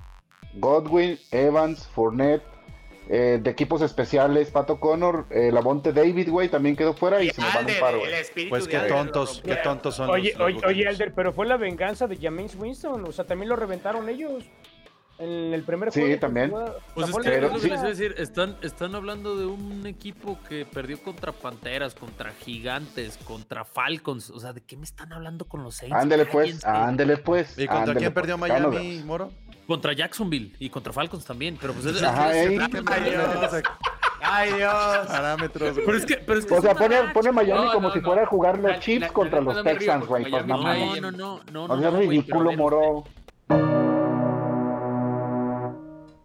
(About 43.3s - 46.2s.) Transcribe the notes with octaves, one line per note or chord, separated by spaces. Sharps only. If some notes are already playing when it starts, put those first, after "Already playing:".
B2 D#3 C#5 D5